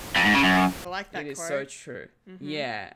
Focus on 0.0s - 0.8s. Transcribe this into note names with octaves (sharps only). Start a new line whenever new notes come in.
F2
G#2
C#3
F#2